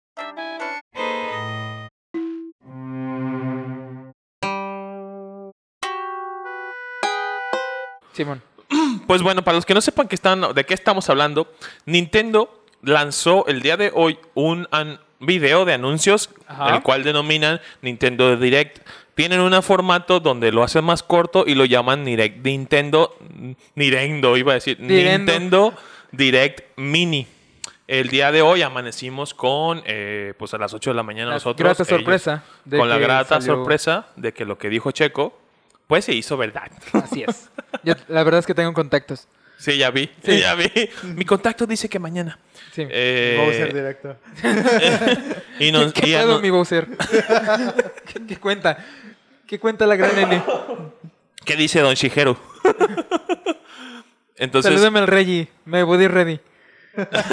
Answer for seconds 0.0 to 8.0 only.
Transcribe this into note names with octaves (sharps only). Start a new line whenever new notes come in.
G3 D4 D#4 E5
E4 G#5
C#4 D4 B4 C#7
A#3 D#4 G#4 A4 B4 C5
A2 D#5
E4
C3
G3
F#4 G4
B4
G#4 B4 G5
C5